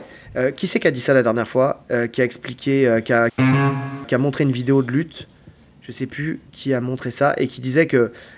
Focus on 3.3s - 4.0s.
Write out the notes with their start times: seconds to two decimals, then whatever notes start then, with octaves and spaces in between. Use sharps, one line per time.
3.39 C3
3.53 C#3